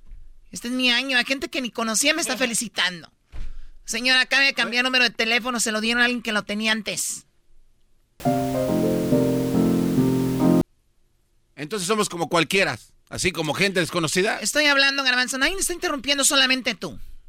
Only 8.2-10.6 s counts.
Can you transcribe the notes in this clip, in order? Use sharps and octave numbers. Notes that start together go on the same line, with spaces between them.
C3 D5 F5
C5 D#5
F3 A3 C4 D#4
A4 C5
C3 A#4 D5
F3 A3 C4 D#4
C3
F3 A3 C4 D#4